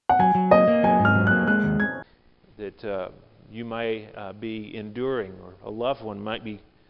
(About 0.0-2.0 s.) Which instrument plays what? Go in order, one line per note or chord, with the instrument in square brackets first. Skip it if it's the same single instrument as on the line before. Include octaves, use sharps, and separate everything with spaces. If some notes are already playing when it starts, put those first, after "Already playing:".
[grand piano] F#5
[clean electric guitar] F#3 [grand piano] G#5
[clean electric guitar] F#3
[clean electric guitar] A#3 [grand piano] D#5
[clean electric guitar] A#3
[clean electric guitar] F#3 [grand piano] G#5
[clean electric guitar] G#2
[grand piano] F6
[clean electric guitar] F#3
[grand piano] F#6
[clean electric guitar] A#3
[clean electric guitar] G#3 [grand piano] F#6
[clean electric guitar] D#2
[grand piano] G#6